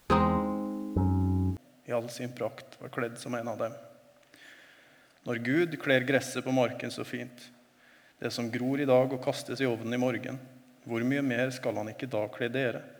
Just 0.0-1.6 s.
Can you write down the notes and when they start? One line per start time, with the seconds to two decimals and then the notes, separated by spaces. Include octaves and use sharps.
0.10 E2 G#3 C4 D#4
0.96 F#2